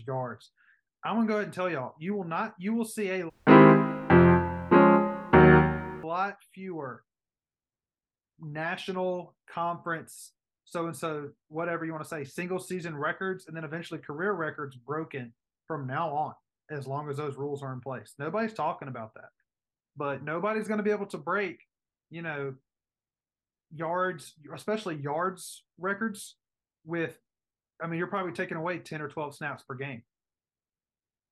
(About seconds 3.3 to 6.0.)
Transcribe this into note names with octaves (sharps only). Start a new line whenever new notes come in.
D#3 G#3 C4 E4 G4
F2 C3 F3
F3 G#3 C#4
D#2 D#3 F#3